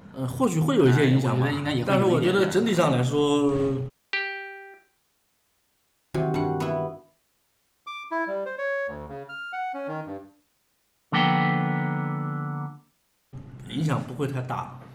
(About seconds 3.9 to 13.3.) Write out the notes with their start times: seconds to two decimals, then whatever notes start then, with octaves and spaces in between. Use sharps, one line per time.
4.13 G4
6.14 C3 D#3 E3 F#4
6.34 G2 F#4 F#5
6.60 B3 E4
7.87 D6
8.11 E4
8.27 G3
8.46 C5
8.58 C#5
8.88 D2
9.09 C#3
9.29 F6
9.53 F#5
9.74 C#4
9.88 D#3
10.07 G2
11.12 D3 F3 A#3 B3 G5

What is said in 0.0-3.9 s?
呃，或许会有一些影响吧但是我觉得整体上来说，